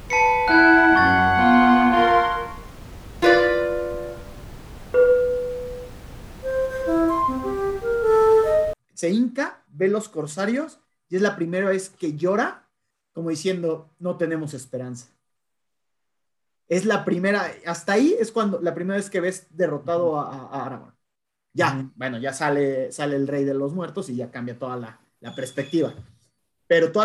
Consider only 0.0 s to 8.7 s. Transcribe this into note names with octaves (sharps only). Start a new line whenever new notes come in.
B4 A5 B6 C#7
E4 F#5 F#6 G#6
F#2 C#6 A6
B3 F4
F4 A#4 C6
F4 B4 D5
B4
C5
C5
E4
C6
C4
G4
A#4
A4
D#5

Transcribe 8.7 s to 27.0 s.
se hinca, ve los corsarios y es la primera vez que llora, como diciendo, no tenemos esperanza. Es la primera, hasta ahí es cuando la primera vez que ves derrotado a, a Aragorn ya, bueno, ya sale, sale el rey de los muertos y ya cambia toda la, perspectiva. Pero toda